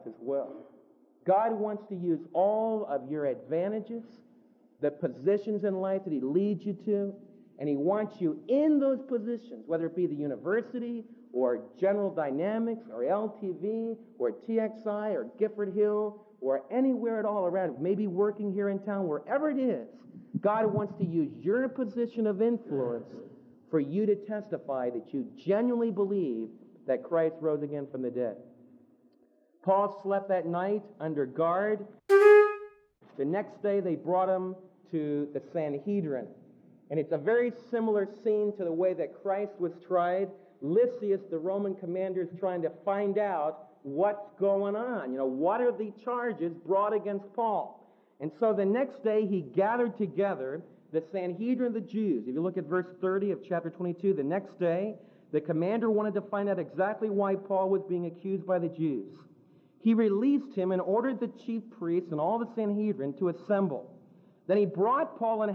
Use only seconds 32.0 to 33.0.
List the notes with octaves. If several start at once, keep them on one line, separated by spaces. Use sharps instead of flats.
G4
G#4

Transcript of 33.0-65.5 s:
The next day they brought him to the Sanhedrin. And it's a very similar scene to the way that Christ was tried. Lysias, the Roman commander, is trying to find out what's going on. You know, what are the charges brought against Paul? And so the next day he gathered together the Sanhedrin the Jews. If you look at verse 30 of chapter 22, the next day the commander wanted to find out exactly why Paul was being accused by the Jews. He released him and ordered the chief priests and all the Sanhedrin to assemble. Then he brought Paul and